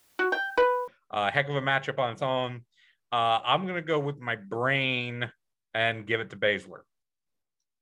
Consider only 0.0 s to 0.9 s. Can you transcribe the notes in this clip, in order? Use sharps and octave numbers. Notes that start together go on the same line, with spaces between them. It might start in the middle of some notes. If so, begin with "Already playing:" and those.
F#4
G5
B4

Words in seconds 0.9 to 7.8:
Uh, heck of a matchup on its own. Uh, I'm gonna go with my brain and give it to Baszler.